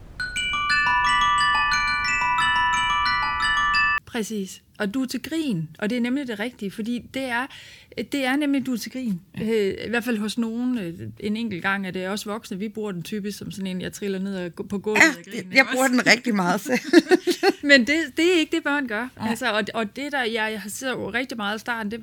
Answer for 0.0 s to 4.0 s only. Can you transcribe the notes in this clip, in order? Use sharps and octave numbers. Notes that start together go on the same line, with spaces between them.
F#6
D7 F#7
D6
F#6 A6 E7
B5
D6 B6 F#7
D6
A6 F#7
A5
F#6 D7
F#6
B6 E7
B5
E6 A6 F#7
B5
E6 D7 F#7
D6
F#6 B6
A5
E6 A6 F#7
D6
A6 E7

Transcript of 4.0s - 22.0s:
Præcis. Og du er til grin, og det er nemlig det rigtige, fordi det er, det er nemlig, du er til grin. Ja. Øh, I hvert fald hos nogen øh, en enkelt gang, er det også voksne. Vi bruger den typisk som sådan en, jeg triller ned på gulvet ja, og griner. jeg bruger den rigtig meget selv. Men det, det er ikke det, børn gør. Ja. Altså, og, og det, der jeg, jeg har siddet jo rigtig meget i starten, det